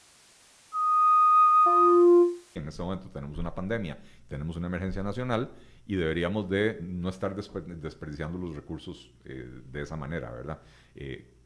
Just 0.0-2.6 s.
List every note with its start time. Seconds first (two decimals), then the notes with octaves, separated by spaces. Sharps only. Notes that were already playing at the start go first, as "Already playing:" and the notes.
0.75 D#6
1.66 F4